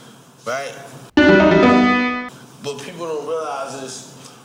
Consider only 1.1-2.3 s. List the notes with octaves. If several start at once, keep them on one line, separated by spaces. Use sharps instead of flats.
D4
G3
D#4
G3
B3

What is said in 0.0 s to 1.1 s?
right?